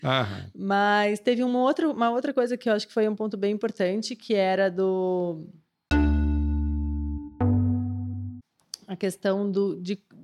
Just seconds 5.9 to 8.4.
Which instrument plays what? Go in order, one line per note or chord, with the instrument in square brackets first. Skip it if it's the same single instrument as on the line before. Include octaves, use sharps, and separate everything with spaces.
[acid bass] D2 [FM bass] D4
[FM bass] G2 [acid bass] B3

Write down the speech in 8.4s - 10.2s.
a questão do de,